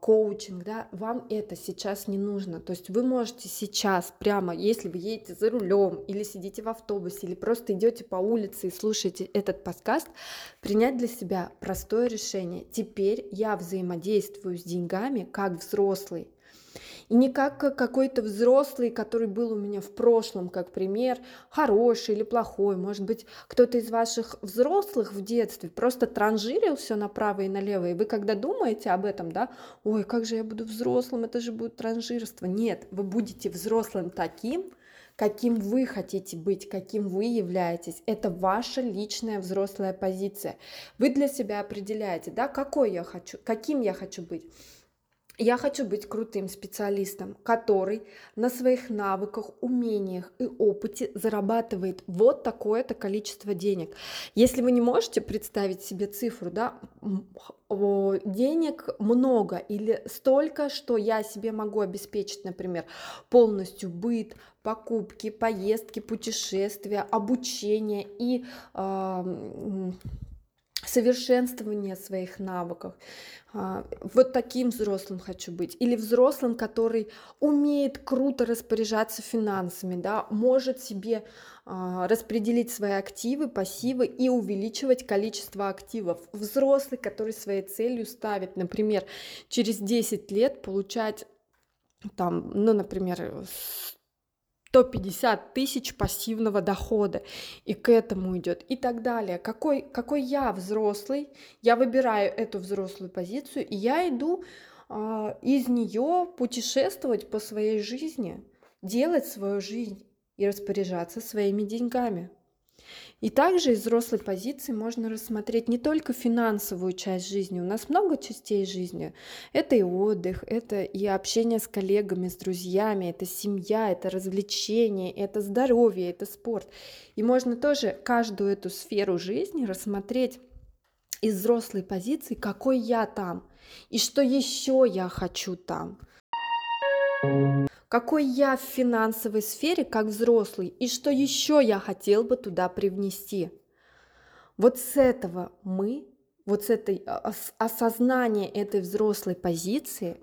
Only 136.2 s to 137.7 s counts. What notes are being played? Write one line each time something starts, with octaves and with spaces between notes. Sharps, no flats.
A#5
C#5
C#3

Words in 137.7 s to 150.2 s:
какой я в финансовой сфере как взрослый и что еще я хотел бы туда привнести. Вот с этого мы, вот с этой а, осознания этой взрослой позиции